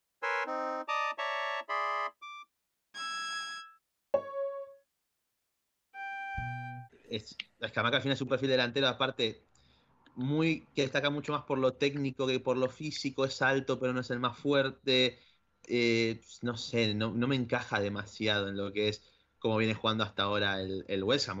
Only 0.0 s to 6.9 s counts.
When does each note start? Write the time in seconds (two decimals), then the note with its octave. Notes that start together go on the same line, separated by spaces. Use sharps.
0.23 A#4 B4 C#5 G#5 C6 E6
0.47 C4 D#4
0.88 D5 D#5 A5 A#5 D6 D#6
1.18 C#5 D5 E5 A5 A#5 C#6
1.69 G#4 D5 E5 B5 C6
2.22 D6
2.95 E6 G#6
4.14 C#5
5.95 G5
6.37 B2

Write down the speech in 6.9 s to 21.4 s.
Es, Escamaca al final es un perfil delantero, aparte, muy que destaca mucho más por lo técnico que por lo físico. Es alto, pero no es el más fuerte. Eh, no sé, no, no, me encaja demasiado en lo que es como viene jugando hasta ahora el, el West Ham.